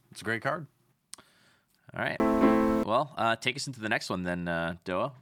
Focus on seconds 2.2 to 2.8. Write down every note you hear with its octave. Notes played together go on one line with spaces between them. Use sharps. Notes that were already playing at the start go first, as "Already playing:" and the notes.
Already playing: A3 C4 E4
A3 C4 E4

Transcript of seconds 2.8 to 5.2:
Well, uh, take us into the next one then, uh, Doa.